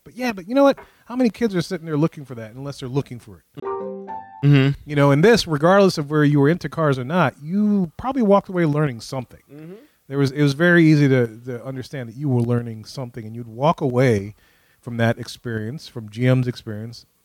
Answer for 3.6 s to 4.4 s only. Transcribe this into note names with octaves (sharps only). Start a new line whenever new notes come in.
G4 A#4 G5 A#5 C6 D6
G3 C5
G5 A5